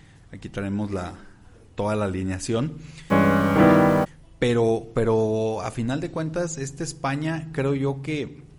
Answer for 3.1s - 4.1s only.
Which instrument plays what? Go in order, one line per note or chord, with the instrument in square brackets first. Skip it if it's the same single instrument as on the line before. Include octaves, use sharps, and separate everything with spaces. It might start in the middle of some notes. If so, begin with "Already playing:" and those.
Already playing: [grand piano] G2 E3 G#3 C#4
D#3 G3 B3 E4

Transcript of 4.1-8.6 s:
Pero, pero a final de cuentas, esta España creo yo que